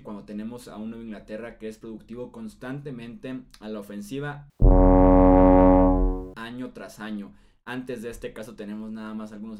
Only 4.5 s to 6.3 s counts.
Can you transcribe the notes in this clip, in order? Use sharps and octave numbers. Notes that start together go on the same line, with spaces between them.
D#1 F#2